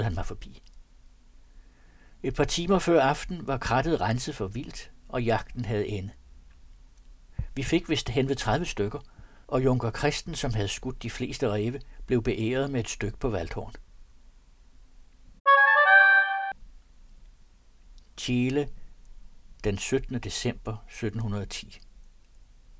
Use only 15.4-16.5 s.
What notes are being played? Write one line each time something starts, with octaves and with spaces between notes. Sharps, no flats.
C#5
G#5
A5
D5
G5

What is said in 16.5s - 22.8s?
Chile, den 17. december 1710.